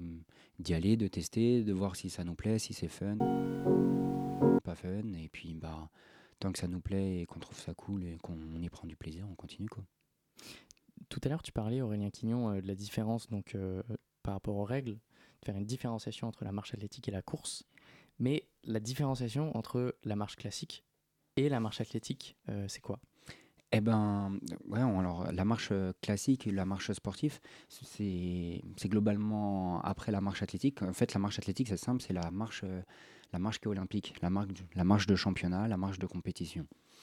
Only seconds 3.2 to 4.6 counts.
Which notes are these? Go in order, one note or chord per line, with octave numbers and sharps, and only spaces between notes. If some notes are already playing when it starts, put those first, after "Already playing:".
Already playing: C#3 F#3 A#3 F#5
C#3 F#3 A#3
C#3 F#3 A#3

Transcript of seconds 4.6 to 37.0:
pas fun. Et puis, bah, tant que ça nous plaît et qu'on trouve ça cool et qu'on y prend du plaisir, on continue. Quoi. Tout à l'heure, tu parlais, Aurélien Quignon, euh, de la différence donc, euh, par rapport aux règles, de faire une différenciation entre la marche athlétique et la course. Mais la différenciation entre la marche classique et la marche athlétique, euh, c'est quoi? Eh ben, ouais, alors la marche classique, la marche sportive, c'est globalement après la marche athlétique. En fait, la marche athlétique, c'est simple, c'est la marche, la marche qui est olympique, la marche, la marche de championnat, la marche de compétition.